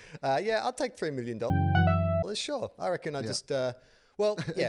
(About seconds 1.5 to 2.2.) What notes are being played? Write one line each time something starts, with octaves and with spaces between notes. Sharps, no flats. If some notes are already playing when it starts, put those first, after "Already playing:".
Already playing: F#2 C#3 E3 G5
F#2 E3 F#5
E5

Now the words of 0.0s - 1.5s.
Uh, yeah, I'll take $3 million.